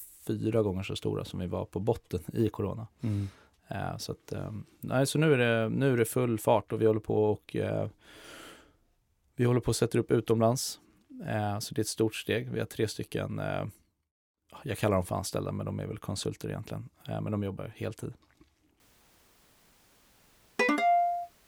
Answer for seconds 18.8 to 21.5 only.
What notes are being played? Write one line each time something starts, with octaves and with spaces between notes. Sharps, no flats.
B4
D4
F5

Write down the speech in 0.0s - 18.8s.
fyra gånger så stora som vi var på botten i corona. Mm. Eh, så att, eh, nej, så nu är, det, nu är det full fart och vi håller på och eh, vi håller på att sätta upp utomlands. Eh, så det är ett stort steg. Vi har tre stycken, jag kallar dem för anställda, men de är väl konsulter egentligen. Men de jobbar heltid.